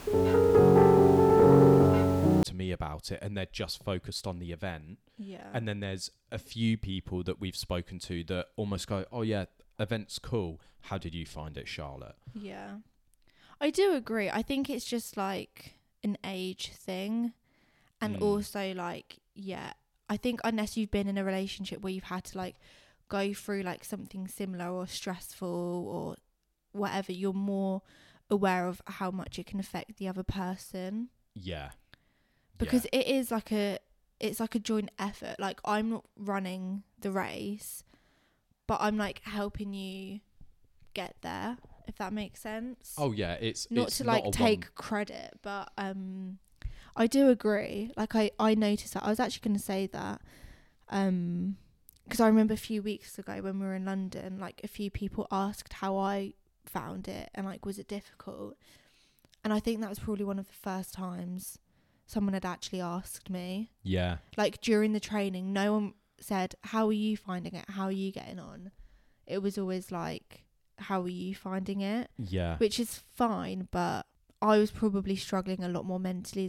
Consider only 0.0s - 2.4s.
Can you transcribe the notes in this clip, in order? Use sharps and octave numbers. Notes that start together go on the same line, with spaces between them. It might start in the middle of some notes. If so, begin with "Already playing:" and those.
G#4
F#2 G4 A4
G#4 A#4
C#3 F#3 G#4 A#4
G4 A4
F#2 G4 A4
G4 A4
A4
C#3 F#3 G#4 A#4
A#4
G4 A4
F#2
D#3 F#3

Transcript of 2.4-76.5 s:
to me about it and they're just focused on the event Yeah, and then there's a few people that we've spoken to that almost go oh yeah event's cool how did you find it charlotte yeah, I do agree. I think it's just like an age thing, and Mm. also like yeah, I think unless you've been in a relationship where you've had to like go through like something similar or stressful or whatever, you're more aware of how much it can affect the other person. yeah. Because it is like a it's like a joint effort. Like i'm not running the race but i'm like helping you get there if that makes sense. Oh yeah it's not it's to like take one- credit but um i do agree. Like i i noticed that. I was actually going to say that um because i remember a few weeks ago when we were in london like a few people asked how i found it and like was it difficult? And i think that was probably one of the first times someone had actually asked me. Yeah. Like during the training no one said how are you finding it? How are you getting on? It was always like how are you finding it? Yeah. Which is fine, but I was probably struggling a lot more mentally